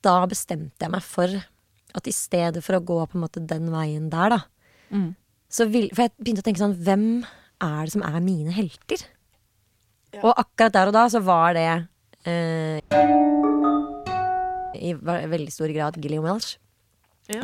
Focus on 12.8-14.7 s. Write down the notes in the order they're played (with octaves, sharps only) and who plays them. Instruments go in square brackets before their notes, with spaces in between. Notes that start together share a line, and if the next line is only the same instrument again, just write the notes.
[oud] D4 D#4 [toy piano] D5 F#5
[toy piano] G#4
G#4 F5 D#6
[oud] F#4